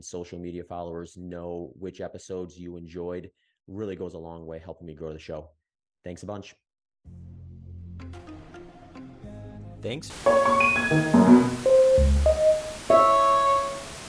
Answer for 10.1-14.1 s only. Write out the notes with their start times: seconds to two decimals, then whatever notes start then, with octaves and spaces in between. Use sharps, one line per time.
10.26 C#5
10.45 C#6
10.60 D#7
10.76 G#6
10.91 D#3
11.14 F#2
11.26 B2
11.66 C5
11.98 C#2
12.26 D#5
12.90 C#5 E5